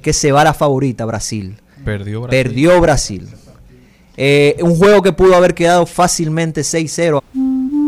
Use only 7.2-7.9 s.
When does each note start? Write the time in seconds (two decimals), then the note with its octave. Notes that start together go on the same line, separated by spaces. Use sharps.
7.35 C4
7.70 D4